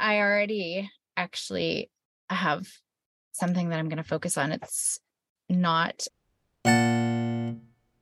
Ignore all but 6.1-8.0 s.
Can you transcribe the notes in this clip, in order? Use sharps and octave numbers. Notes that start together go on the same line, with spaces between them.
A#2 F#5 A5